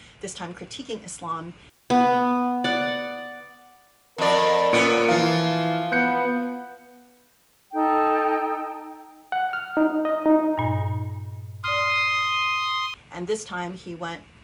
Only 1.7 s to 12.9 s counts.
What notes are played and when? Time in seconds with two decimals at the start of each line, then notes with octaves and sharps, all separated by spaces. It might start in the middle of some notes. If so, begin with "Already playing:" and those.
1.90 B3
2.64 D5 F#5
4.18 F2 A#4 D5
4.73 A#2 B3 C#4 C#7 D7
5.09 E3 F3 F4 F5
5.92 B3 F#6 G6 C#7
7.72 D#4 A4 G5
9.32 F#5
9.53 F6
9.77 D#4
10.05 D#5
10.26 D#4
10.58 G2 A#2
11.64 D5 C6 D#6 F6